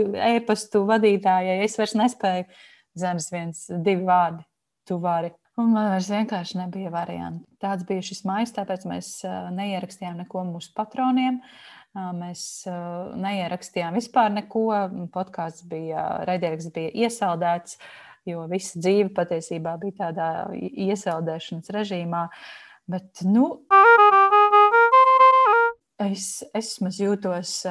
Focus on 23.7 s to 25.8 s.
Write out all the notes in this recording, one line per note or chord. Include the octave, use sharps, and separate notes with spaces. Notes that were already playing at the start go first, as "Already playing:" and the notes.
G4
A#4
G#4
G4
G#4
G#4
A#4
C5
C5
C5
C5
G#4
A#4